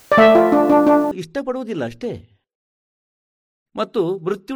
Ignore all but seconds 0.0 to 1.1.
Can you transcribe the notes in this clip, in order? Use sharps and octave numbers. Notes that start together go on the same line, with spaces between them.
D5
A3 E5
F4
D4
D4
D4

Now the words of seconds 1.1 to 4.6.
ಇಷ್ಟಪಡುವುದಿಲ್ಲ ಅಷ್ಟೇ. ಮತ್ತು ಮೃತ್ಯು